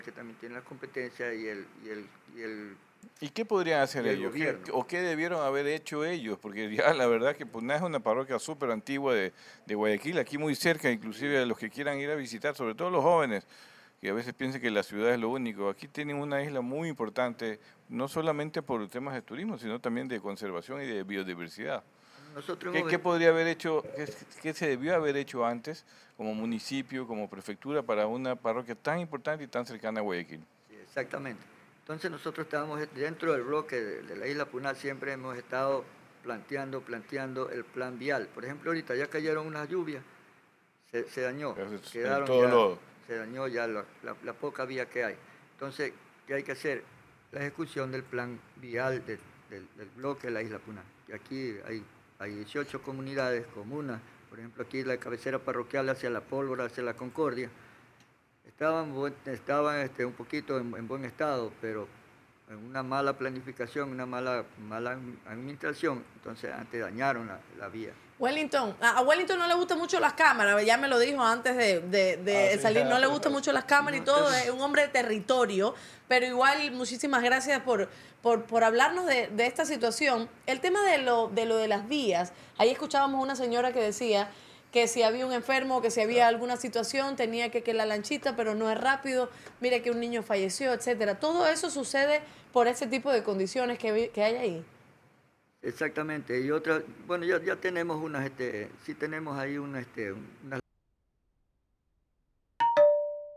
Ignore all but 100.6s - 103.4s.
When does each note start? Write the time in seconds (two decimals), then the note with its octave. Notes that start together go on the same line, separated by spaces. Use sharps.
102.60 A#5
102.77 D5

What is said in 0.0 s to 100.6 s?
que también tiene las competencias y el, y el, y el ¿Y qué podrían hacer del ellos? ¿Qué-. ¿O qué debieron haber hecho ellos? Porque ya la verdad que Puná es una parroquia súper antigua de, de Guayaquil, aquí muy cerca, inclusive a los que quieran ir a visitar, sobre todo los jóvenes, que a veces piensan que la ciudad es lo único. Aquí tienen una isla muy importante, no solamente por temas de turismo, sino también de conservación y de biodiversidad. Nosotros ¿Qué, podría haber hecho, qué, qué se debió haber hecho antes como municipio, como prefectura para una parroquia tan importante y tan cercana a Guayaquil? Sí, exactamente. Entonces nosotros estábamos dentro del bloque de, la isla Puná, siempre hemos estado planteando, planteando el plan vial. Por ejemplo, ahorita ya cayeron unas lluvias, se, se dañó, Es- quedaron todo ya- lodo. Se dañó ya la, poca vía que hay. Entonces, ¿qué hay que hacer? La ejecución del plan vial de- del, del bloque de la isla Puná. Y aquí hay, hay 18 comunidades, comunas, por ejemplo, aquí la cabecera parroquial hacia la Pólvora, hacia la Concordia, estaban, estaban este, un poquito en, en buen estado, pero en una mala planificación, una mala, mala administración, entonces antes dañaron la vía. Wellington, a Wellington no le gustan mucho las cámaras, ya me lo dijo antes de, de- de Ah, sí. salir, no le gustan mucho las cámaras y todo, es un hombre de territorio, pero igual muchísimas gracias por, por, por hablarnos de, de esta situación. El tema de lo, de lo de las vías, ahí escuchábamos una señora que decía que si había un enfermo, que si había alguna situación, tenía que que la lanchita, pero no es rápido, mire que un niño falleció, etcétera. Todo eso sucede por ese tipo de condiciones que, que hay ahí. Exactamente, y otra, bueno, ya, ya tenemos unas, este, sí tenemos ahí una, este, unas